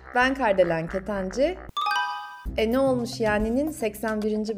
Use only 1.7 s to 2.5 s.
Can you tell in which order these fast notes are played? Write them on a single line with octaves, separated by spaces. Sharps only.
D6 D#6 G#5 G6 B5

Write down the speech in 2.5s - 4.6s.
E ne olmuş yani'nin 81.